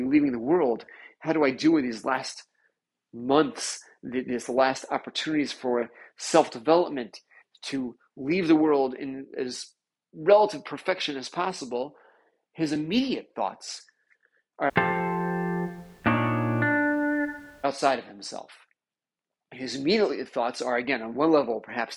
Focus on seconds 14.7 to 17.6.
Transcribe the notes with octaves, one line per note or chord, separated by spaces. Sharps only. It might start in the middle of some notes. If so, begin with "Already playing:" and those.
F3 G4 A4 C5
A#2 D4 D#4 C#5
D4